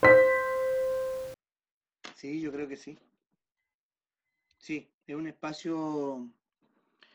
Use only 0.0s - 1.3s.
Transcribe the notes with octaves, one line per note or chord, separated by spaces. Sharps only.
C5 B6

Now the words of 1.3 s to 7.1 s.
Sí, yo creo que sí. Sí, es un espacio,